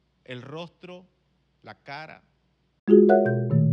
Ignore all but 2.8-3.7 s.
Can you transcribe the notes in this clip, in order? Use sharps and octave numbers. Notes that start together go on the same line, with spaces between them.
G#3 F4 F#4 G#4
A#4 C#5 E5 F#5 F#6
B2 G6
A#2 D#3 A3